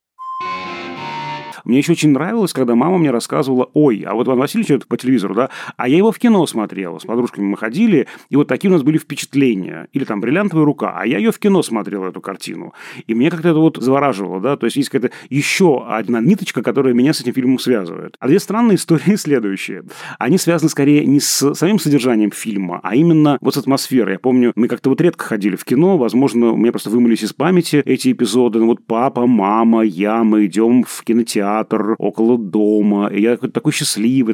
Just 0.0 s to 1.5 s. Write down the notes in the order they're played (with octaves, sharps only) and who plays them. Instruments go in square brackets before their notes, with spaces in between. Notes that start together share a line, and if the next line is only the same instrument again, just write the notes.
[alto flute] C6
[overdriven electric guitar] F#2 F#4
[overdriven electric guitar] G2 C4 [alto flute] F4
[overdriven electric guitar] D3 F#4 [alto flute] A#5